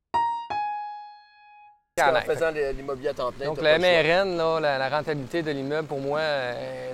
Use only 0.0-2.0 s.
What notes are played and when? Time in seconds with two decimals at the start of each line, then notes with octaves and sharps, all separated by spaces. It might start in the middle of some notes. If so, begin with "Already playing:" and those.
0.14 A#5
0.50 G#5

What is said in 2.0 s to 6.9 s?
y en qu'en ait. faisant les- l'immobilier à temps plein, Donc le. MRN, là, la, la rentabilité de l'immeuble, pour moi, euh,